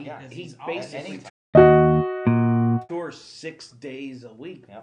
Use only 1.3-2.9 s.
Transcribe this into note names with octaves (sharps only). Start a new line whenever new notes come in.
D#2 F#4 D#5
A#2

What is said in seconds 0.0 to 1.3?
Yeah. because he he's always basically anytime.